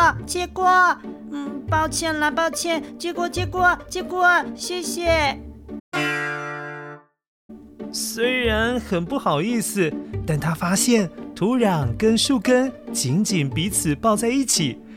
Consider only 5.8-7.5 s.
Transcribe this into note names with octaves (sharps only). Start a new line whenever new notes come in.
D3 F4